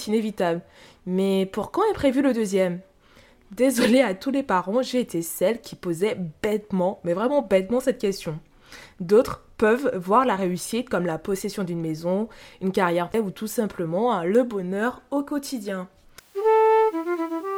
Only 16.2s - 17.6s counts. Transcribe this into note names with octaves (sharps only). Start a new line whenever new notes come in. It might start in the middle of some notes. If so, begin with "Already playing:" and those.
G4
A4
E4
F4
E4
E4
G4